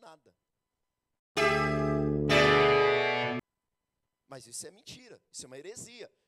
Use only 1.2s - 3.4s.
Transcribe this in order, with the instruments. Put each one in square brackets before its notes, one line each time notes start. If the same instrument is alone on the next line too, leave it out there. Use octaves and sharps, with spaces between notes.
[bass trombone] D2 [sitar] G4 G#4 E5
[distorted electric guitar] B2 [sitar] A3 D5 E5 [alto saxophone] G#4